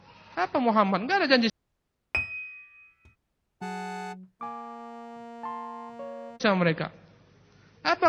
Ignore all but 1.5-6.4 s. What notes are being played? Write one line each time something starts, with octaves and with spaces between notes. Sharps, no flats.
D#7
F#3 G#4 F#5 A5
A#3 G#5 D6
A5 C6
C#5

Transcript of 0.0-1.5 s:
Apa Muhammad? Enggak ada janji